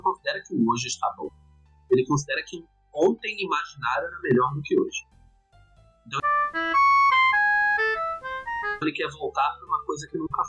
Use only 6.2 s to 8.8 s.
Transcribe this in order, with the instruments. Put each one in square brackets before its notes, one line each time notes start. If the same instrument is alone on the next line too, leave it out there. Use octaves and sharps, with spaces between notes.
[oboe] D5
E4
C#6
C6
G#5
A4
E5
C5
A#5
G#4